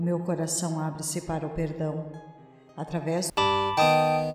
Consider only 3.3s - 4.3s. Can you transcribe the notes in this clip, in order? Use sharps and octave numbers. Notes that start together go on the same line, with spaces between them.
G2 A5 B5 D6
D#3 B3 G5 A5 D#6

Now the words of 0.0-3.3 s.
meu coração abre-se para o perdão Através